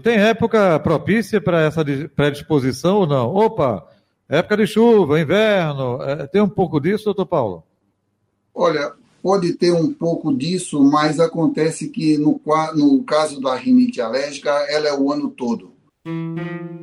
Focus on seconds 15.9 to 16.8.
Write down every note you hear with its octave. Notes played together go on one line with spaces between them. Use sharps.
E3
F3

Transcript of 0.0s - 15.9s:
Tem época propícia para essa predisposição ou não? Opa, época de chuva, inverno, é, tem um pouco disso, doutor Paulo? Olha, pode ter um pouco disso, mas acontece que no, no caso da rinite alérgica, ela é o ano todo.